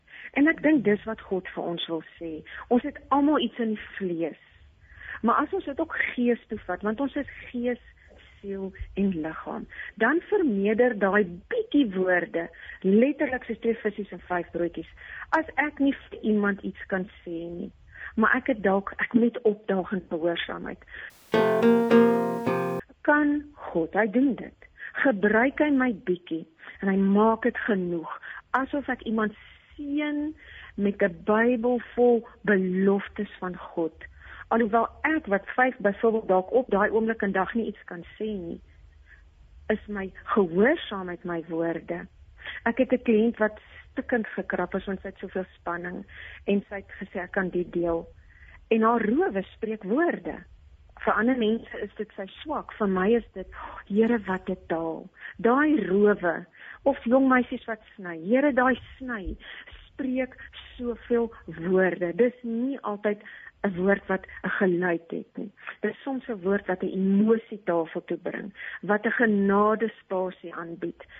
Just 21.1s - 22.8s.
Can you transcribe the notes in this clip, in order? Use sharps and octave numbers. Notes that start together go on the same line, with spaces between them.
C3 F3 A3
A#3
C3 F3 A#3
C3 F3